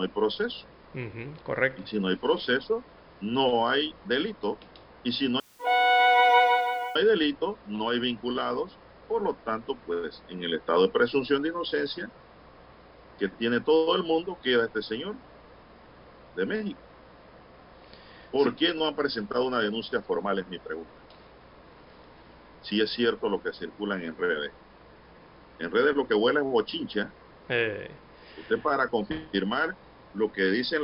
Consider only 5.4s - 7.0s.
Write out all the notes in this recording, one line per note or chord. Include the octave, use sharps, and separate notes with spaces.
B4 F#5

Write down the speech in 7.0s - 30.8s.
hay delito, no hay vinculados. Por lo tanto, pues en el estado de presunción de inocencia que tiene todo el mundo, queda este señor de México. ¿Por qué no han presentado una denuncia formal? Es mi pregunta. Si es cierto lo que circulan en redes. En redes lo que vuela es bochincha. Eh. Usted para confirmar lo que dicen